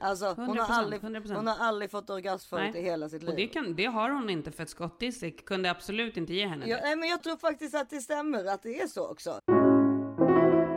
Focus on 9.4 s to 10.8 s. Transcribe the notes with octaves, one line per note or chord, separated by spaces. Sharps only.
A2 G#3 C#4 F#4
E3 C4
F#4
E4
E4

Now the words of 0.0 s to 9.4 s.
Alltså hon, 100%, har aldrig, 100%. hon har aldrig fått orgasm förut i hela sitt liv. Och det, kan, det har hon inte för att Scott Disick kunde absolut inte ge henne Ja, det. nej, men jag tror faktiskt att det stämmer att det är så också.